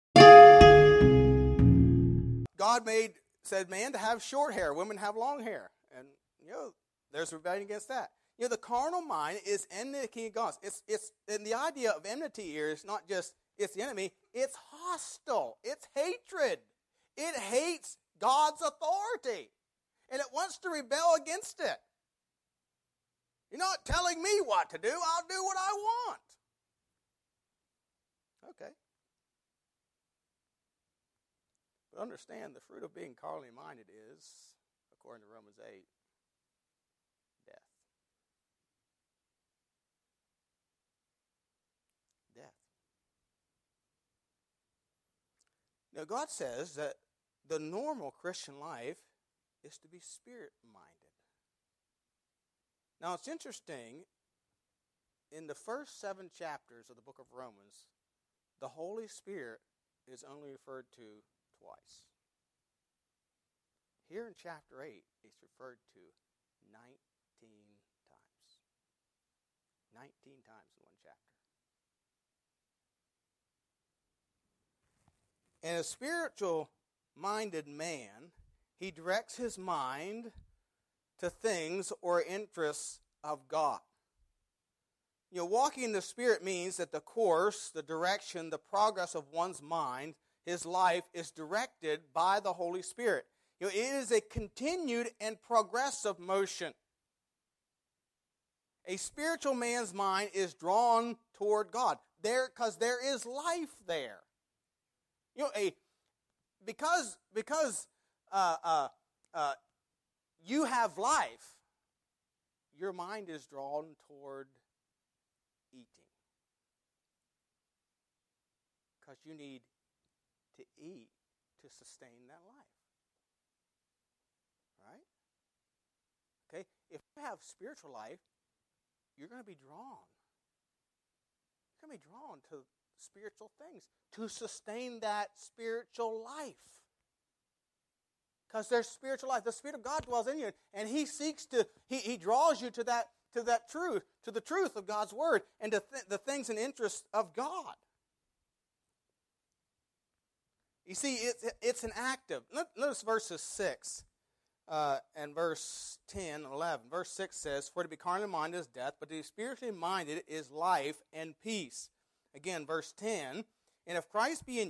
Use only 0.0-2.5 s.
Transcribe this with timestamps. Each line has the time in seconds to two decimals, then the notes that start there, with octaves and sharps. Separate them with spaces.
0.16 G#4 D5 F5
0.61 D3 G#4
1.01 C2
1.59 D#1 F3